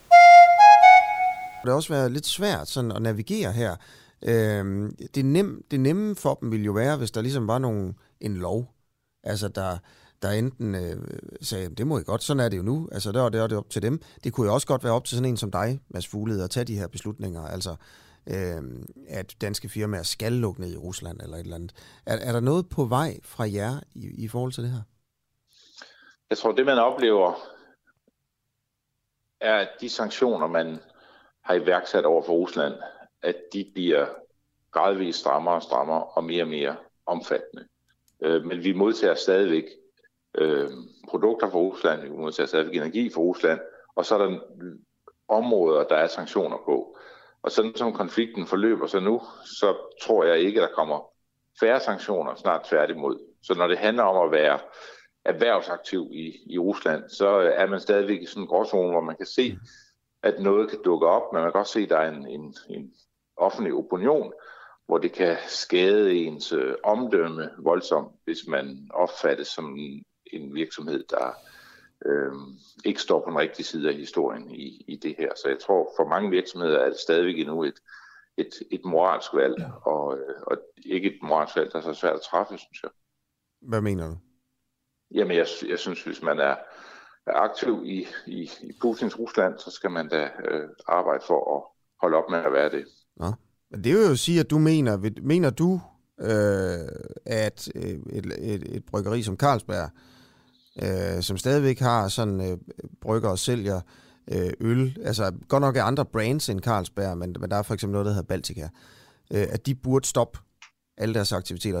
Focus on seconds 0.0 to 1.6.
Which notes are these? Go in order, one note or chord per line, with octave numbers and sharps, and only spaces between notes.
F5
G#5
F#5